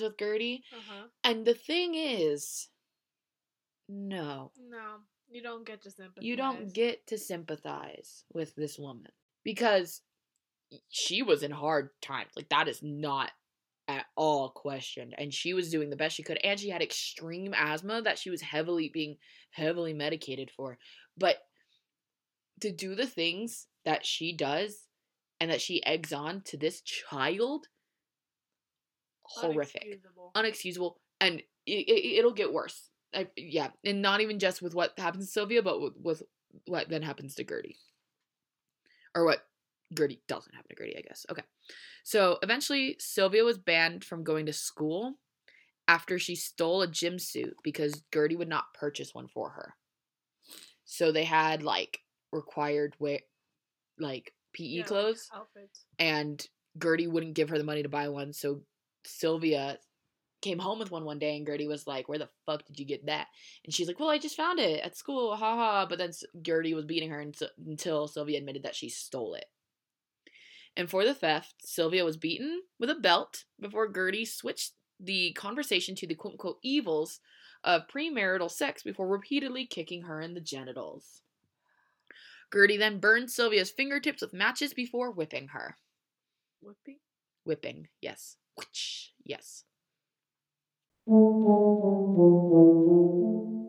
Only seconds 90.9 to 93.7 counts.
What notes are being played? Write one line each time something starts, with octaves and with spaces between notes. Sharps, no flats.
A3
G#3
G3
F3
E3
F3
A3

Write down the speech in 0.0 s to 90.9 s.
with Gertie. Uh huh. And the thing is, no. No, you don't get to sympathize. You don't get to sympathize with this woman because she was in hard times. Like that is not at all questioned. And she was doing the best she could. And she had extreme asthma that she was heavily being heavily medicated for. But to do the things that she does and that she eggs on to this child, horrific. Unexcusable. unexcusable and it, it, it'll get worse. I, yeah and not even just with what happens to sylvia but with, with what then happens to gertie. Or what gertie doesn't happen to gertie i guess. Okay. So eventually sylvia was banned from going to school after she stole a gym suit because gertie would not purchase one for her. So they had like required wear like pe Yeah, clothes Outfits. and Gertie wouldn't give her the money to buy one, so Sylvia came home with one one day, and Gertie was like, "Where the fuck did you get that?" And she's like, "Well, I just found it at school, haha." But then Gertie was beating her until, until Sylvia admitted that she stole it. And for the theft, Sylvia was beaten with a belt before Gertie switched the conversation to the quote unquote evils of premarital sex before repeatedly kicking her in the genitals. Gertie then burned Sylvia's fingertips with matches before whipping her. Whippy. Whipping, yes. Whoosh, Yes.